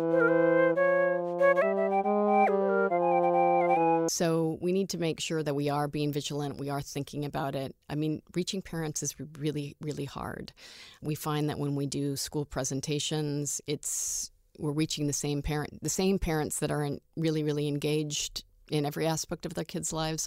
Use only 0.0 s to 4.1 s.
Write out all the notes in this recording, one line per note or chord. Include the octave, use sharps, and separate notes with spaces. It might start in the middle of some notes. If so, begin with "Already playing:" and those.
Already playing: E3
C5
A#4
C5
F3 C#5
C#5
C#5
G3 E5
E5
G5
G#3 G5
G5
G3 G#4
C5
A#4
F3 F5
G#5
G5
G5
G5
F5
G5
E3 G#5